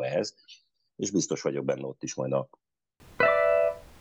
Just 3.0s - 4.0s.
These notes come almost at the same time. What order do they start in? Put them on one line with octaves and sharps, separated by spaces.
B4 E5 D5 D6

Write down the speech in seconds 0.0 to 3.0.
ehhez, és biztos vagyok benne ott is majd a,